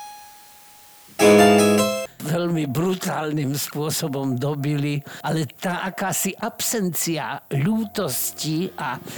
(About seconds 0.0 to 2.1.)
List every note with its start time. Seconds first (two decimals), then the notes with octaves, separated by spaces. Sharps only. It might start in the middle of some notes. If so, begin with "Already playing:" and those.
Already playing: G#5
1.19 G#2 E3 G#3 B3 E5 G#5
1.39 F5 A5
1.58 E5 G#5
1.78 C5 E5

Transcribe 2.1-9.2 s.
veľmi brutálnym spôsobom dobili, ale tá akási absencia ľútosti a